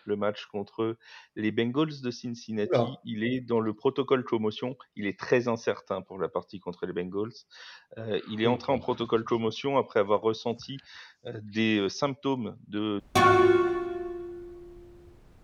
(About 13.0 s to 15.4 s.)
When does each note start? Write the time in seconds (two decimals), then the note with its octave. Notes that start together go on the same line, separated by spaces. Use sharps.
13.15 F4 F#4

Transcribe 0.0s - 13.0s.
le match contre les Bengals de Cincinnati. Il est dans le protocole commotion. Il est très incertain pour la partie contre les Bengals. Euh, il est entré en protocole commotion après avoir ressenti des euh, symptômes de,